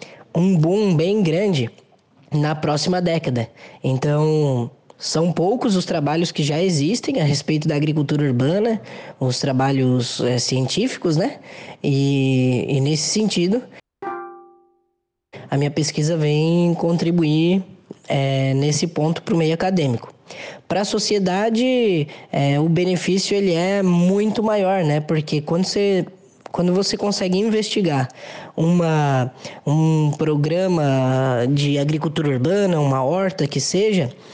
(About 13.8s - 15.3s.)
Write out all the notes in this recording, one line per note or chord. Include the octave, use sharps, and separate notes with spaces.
F4 G4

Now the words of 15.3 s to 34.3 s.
a minha pesquisa vem contribuir é, nesse ponto para o meio acadêmico. Para a sociedade, é, o benefício ele é muito maior, né? Porque quando você quando você consegue investigar uma, um programa de agricultura urbana, uma horta que seja,